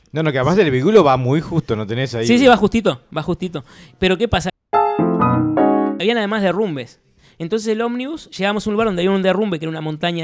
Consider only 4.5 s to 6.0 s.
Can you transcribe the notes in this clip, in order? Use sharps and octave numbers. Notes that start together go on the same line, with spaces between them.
G#4 F5 A5 E6
F3 A3 C4 E4
F#1 B2 B5 D#6
D#3
G#3 C#4 D#4 F#4 C#5